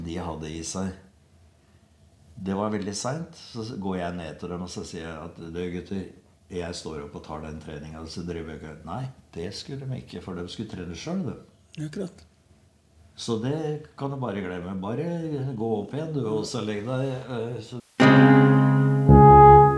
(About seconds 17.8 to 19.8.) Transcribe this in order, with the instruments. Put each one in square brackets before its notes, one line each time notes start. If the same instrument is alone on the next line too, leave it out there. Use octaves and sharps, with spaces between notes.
[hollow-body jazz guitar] C#3 G#3 C4
[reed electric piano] C#2 [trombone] G#4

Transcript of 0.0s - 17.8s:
de hadde i seg. Det var veldig seint. Så går jeg ned til dem og så sier jeg at du gutter, jeg står opp og tar den treninga. Så driver jeg ikke Nei, det skulle de ikke, for de skulle trene sjøl, Akkurat. Så det kan du bare glemme. Bare gå opp igjen, du, og så legg deg. øh, Så